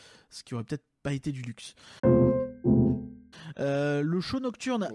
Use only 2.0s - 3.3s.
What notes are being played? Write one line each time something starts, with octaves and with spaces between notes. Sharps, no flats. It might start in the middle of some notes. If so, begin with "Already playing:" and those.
E1 D2 C3 F3 C5
E1 D2 C3 F3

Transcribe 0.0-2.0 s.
ce qui aurait peut-être pas été du luxe.